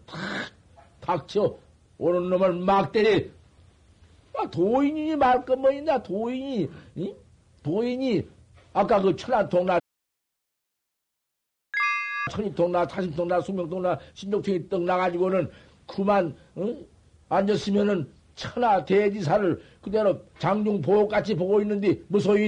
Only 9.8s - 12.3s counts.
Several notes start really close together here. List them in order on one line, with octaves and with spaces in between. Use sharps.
G#6 C7 D6 D#7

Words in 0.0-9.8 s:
탁 닥쳐 오는 놈을 막 때리, 아, 도인이 말것 뭐 있나, 도인이, 이? 도인이, 아까 그 천안통나,